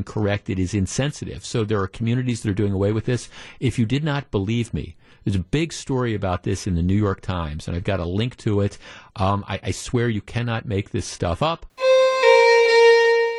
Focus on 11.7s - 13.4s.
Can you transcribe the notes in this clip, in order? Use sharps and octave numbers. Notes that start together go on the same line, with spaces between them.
C5
A#4
A#4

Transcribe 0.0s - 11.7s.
incorrect. It is insensitive. So there are communities that are doing away with this. If you did not believe me, there's a big story about this in the New York Times, and I've got a link to it. Um, I, I swear you cannot make this stuff up.